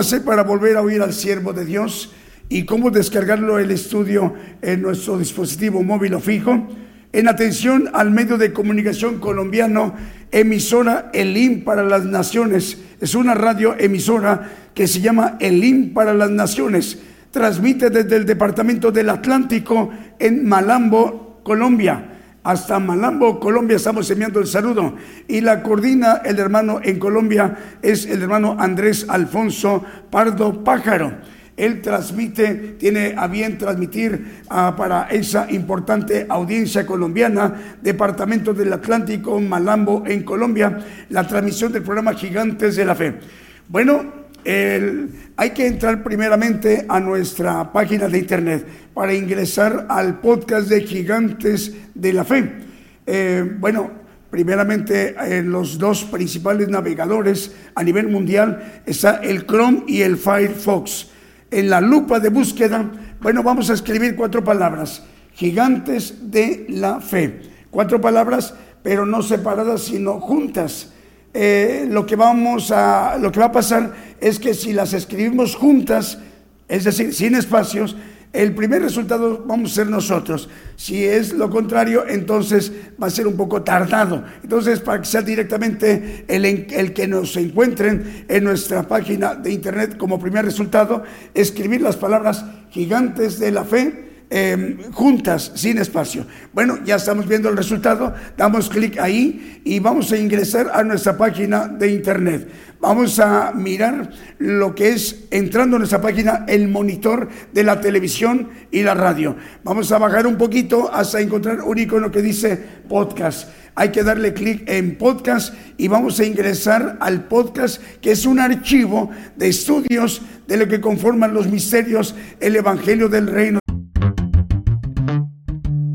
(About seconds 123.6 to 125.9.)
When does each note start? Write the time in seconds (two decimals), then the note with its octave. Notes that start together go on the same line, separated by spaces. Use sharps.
123.68 F2
123.96 F2
124.02 G2
124.18 F2
124.33 F2
124.50 G2
124.67 A#2
124.83 C3
124.97 C3
125.08 D3
125.48 D#3
125.65 D3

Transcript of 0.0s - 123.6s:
hacer para volver a oír al siervo de Dios? y cómo descargarlo el estudio en nuestro dispositivo móvil o fijo. En atención al medio de comunicación colombiano, emisora Elim para las Naciones. Es una radio emisora que se llama Elim para las Naciones. Transmite desde el departamento del Atlántico en Malambo, Colombia. Hasta Malambo, Colombia, estamos enviando el saludo. Y la coordina el hermano en Colombia, es el hermano Andrés Alfonso Pardo Pájaro. Él transmite, tiene a bien transmitir ah, para esa importante audiencia colombiana, Departamento del Atlántico, Malambo, en Colombia, la transmisión del programa Gigantes de la Fe. Bueno, hay que entrar primeramente a nuestra página de internet para ingresar al podcast de Gigantes de la Fe. Eh, bueno, primeramente en los dos principales navegadores a nivel mundial está el Chrome y el Firefox. En la lupa de búsqueda, bueno, vamos a escribir cuatro palabras, gigantes de la fe. Cuatro palabras, pero no separadas, sino juntas. Eh, lo que vamos a, lo que va a pasar es que si las escribimos juntas, es decir, sin espacios, el primer resultado vamos a ser nosotros. Si es lo contrario, entonces va a ser un poco tardado. Entonces, para que sea directamente el, el que nos encuentren en nuestra página de internet como primer resultado, escribir las palabras gigantes de la fe eh, juntas, sin espacio. Bueno, ya estamos viendo el resultado, damos clic ahí y vamos a ingresar a nuestra página de internet. Vamos a mirar lo que es, entrando en nuestra página, el monitor de la televisión y la radio. Vamos a bajar un poquito hasta encontrar un icono que dice podcast. Hay que darle clic en podcast y vamos a ingresar al podcast, que es un archivo de estudios de lo que conforman los misterios, el Evangelio del Reino